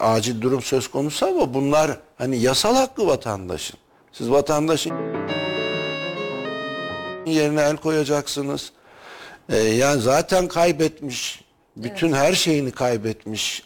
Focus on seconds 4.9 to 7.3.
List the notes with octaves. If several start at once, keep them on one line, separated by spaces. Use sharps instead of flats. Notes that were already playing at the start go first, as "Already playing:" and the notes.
Already playing: C3 E3 C#4
A3
G2
D#3 C#5
F#3
A3
D#3
C#4
F3
G#3 C#5
C3
A3 D#5
C#3
F3
F#2
F#3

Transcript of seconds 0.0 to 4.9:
acil durum söz konusu ama bunlar hani yasal hakkı vatandaşın. Siz vatandaşın